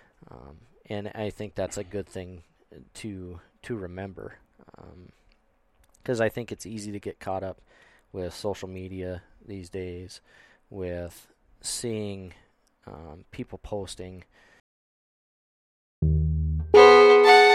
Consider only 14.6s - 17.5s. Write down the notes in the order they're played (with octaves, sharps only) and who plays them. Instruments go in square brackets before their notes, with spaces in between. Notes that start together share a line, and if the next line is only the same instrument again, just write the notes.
[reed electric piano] D#2
[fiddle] B3 C5 [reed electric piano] G#4
[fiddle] F#5 A5